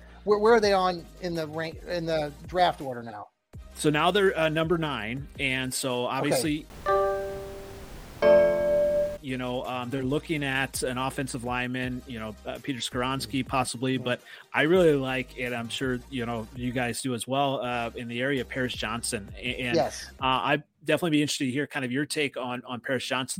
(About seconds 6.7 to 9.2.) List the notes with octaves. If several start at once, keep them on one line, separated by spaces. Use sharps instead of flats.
G4 D5
F2 A3 D5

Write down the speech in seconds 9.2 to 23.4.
you know, um, they're looking at an offensive lineman, you know, uh, Peter Skoronski possibly, but I really like it. I'm sure you know you guys do as well uh, in the area. Paris Johnson, and yes. Uh, I definitely be interested to hear kind of your take on on Paris Johnson.